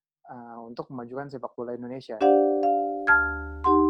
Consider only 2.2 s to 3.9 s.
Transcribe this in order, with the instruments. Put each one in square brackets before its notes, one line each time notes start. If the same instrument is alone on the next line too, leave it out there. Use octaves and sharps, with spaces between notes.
[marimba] D4 G4 C5 D5 F5 F#5
F5
D2 A5 F6 G#6
D#4 G4 F#5 C6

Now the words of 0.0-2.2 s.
uh, untuk memajukan sepak bola Indonesia.